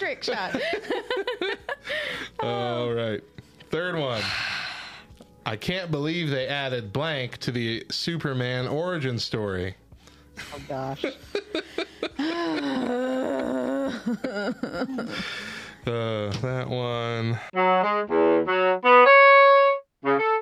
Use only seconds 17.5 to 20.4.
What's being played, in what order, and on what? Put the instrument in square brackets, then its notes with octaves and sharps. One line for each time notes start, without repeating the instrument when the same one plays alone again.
[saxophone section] F#3
G#3
E2
F#3
B3
C#5
C#3
A4